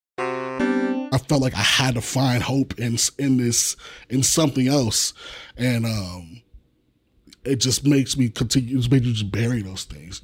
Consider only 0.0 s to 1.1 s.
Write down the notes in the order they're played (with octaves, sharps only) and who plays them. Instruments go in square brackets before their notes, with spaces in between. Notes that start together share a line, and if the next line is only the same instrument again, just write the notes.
[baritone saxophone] C3 [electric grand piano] F#4
[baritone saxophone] G3 [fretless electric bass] B3 [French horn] C4 [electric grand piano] D4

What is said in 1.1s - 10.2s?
I felt like I had to find hope in in this in something else, and um, it just makes me continue. It makes me just bury those things,